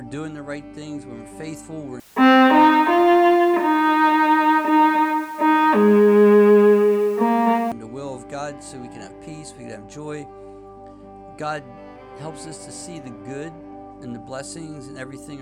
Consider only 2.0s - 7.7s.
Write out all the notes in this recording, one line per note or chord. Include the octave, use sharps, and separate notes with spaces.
C4
D#4
F4
D#4
D#4
D#4
G#3
A#3